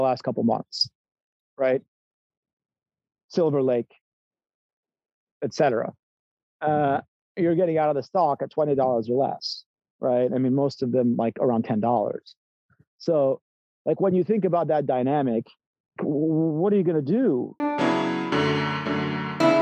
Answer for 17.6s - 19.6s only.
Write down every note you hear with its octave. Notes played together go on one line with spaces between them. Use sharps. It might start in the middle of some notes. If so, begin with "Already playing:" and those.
Already playing: D4
C#3 F#3 B3 E4
F#2 D3 F#3 A3
F#2 D3 F#3 A3
C#3 E3 B3 D4 E4